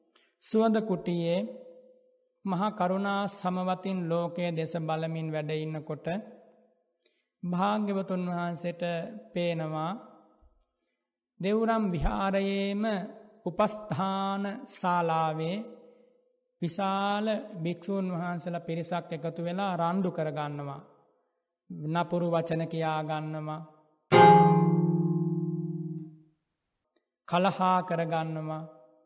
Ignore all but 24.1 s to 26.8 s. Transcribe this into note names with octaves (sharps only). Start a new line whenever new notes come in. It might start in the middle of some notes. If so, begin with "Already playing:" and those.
D#3 F3 G4 G#4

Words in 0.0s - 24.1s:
සුවඳ කුටියේ මහා කරුණා සමවතින් ලෝකයේ දෙස බලමින් වැඩඉන්නකොට භාග්‍යවතුන් වහන්සේට පේනවා දෙවුරම් විහාරයේම උපස්ථාන ශාලාවේ විශාල භික්‍ෂූන් වහන්සල පිරිසක් එකතු වෙලා රණ්ඩු කරගන්නවා. නපුරු වචන කියාගන්නවා.